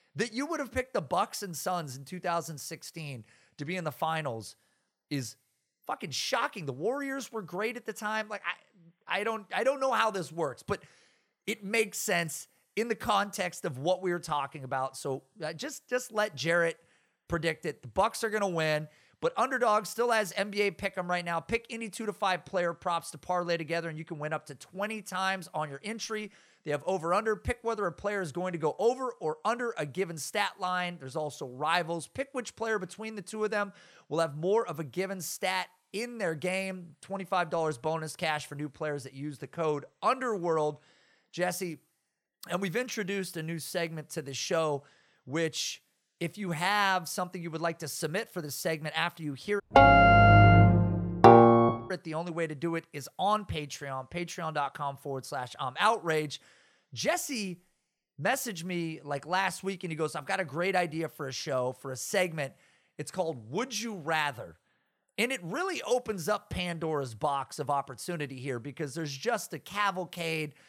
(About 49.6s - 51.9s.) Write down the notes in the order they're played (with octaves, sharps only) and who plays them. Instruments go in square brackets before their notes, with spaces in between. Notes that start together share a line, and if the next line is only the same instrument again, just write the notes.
[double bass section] G#1 F3 [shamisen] C#4 [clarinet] F5
[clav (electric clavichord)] A#2 [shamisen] G4 [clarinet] C#6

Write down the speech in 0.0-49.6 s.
that you would have picked the Bucks and Suns in 2016 to be in the finals is fucking shocking. The Warriors were great at the time. Like I I don't I don't know how this works, but it makes sense in the context of what we were talking about. So uh, just just let Jarrett predict it. The Bucks are going to win, but underdog still has NBA pick 'em right now. Pick any 2 to 5 player props to parlay together and you can win up to 20 times on your entry. They have over under. Pick whether a player is going to go over or under a given stat line. There's also rivals. Pick which player between the two of them will have more of a given stat in their game. $25 bonus cash for new players that use the code Underworld. Jesse, and we've introduced a new segment to the show, which if you have something you would like to submit for this segment after you hear